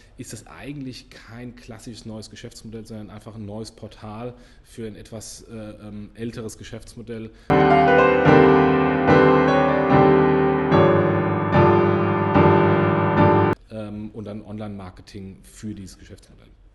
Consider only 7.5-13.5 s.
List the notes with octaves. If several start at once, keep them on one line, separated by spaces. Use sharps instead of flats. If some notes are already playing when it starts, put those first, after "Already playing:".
Already playing: D#2 D3 G3 C4 F#5
F#5
F5
B4
C5
D#2 D3 G3 C4 A#4
D#2 D3 G3 C4 B4
C5
C#5
D5
D#2 D3 G3 C4
G#1 G2 D3 F3 C#5
G#1 G2 D3 F3 D5
G#1 G2 D3 F3
G#1 G2 D3 F3 D5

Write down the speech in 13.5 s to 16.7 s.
ähm, und dann Online-Marketing für dieses Geschäftsmodell.